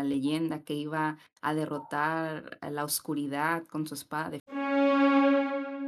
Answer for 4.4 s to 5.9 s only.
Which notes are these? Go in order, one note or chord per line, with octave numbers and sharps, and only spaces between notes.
C#4